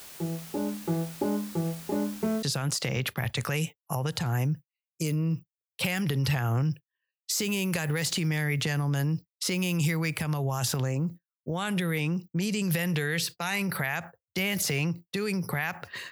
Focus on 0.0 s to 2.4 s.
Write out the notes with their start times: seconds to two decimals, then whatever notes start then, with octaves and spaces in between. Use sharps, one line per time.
0.20 E3
0.54 G#3 D4
0.87 E3
1.21 G#3 D4
1.55 E3
1.89 G#3 D4
2.23 A3